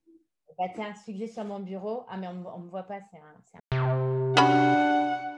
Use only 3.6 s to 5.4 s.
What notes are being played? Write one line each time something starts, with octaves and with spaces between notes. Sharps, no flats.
C3
C#4 D4 F#4 F#5 B5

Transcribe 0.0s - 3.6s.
Bah, tiens, j'ai sur mon bureau, ah mais on ne me voit pas, c'est un,